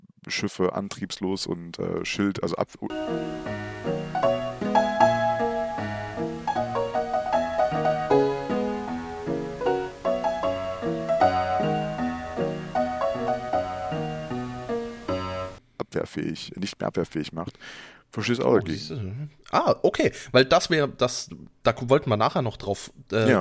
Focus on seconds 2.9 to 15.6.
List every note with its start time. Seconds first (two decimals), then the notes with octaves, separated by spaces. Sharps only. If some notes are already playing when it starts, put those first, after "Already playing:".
Already playing: D#4 F#4
3.07 E3 A#3
3.46 G#2
3.84 D#3 F#3 A#3
4.15 F#5
4.23 B2 C#5 E5
4.61 G#3 B3
4.75 E5 G#5
5.00 A#2 E5 G#5
5.39 A#3
5.78 G#2
6.17 E3 A#3
6.47 G#5
6.55 A#2 D#5 F#5
6.75 A#4 C#5
6.94 A#3 D#5 F#5
7.13 D#5 F#5
7.26 F#5
7.33 E2 E5 G#5
7.58 D#5 F#5
7.71 D#3 A#3
7.85 D#5 F#5
8.10 C#3 G#4 B4
8.49 G#3 B3
8.88 E2
9.26 C#3 E3 A#3
9.61 B4
9.65 C#3 F#4 A#4
10.04 F#3 B3 C#5 E5
10.24 E5 G#5
10.43 F#2 C#5 E5
10.82 E3 A#3
11.09 E5
11.20 F#2 D#5 F#5
11.60 D#3 G#3
11.98 E2
12.37 D#3 F#3 A#3
12.75 E2 D#5 F#5
13.01 C#5 E5
13.14 B2 A#3
13.27 D#5 F#5
13.53 F#2 D#5 F#5
13.91 D#3 A#3
14.30 B2
14.69 A#3
15.08 F#2